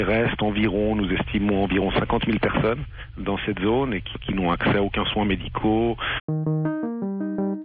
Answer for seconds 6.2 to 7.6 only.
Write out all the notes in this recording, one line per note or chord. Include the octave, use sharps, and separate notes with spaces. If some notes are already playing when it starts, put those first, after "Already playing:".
D#3
D#3
D#4
A#3
G3
D#4
G3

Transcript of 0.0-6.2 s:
reste environ, nous estimons environ 50 000 personnes dans cette zone et qui, qui n'ont accès à aucun soin médicaux,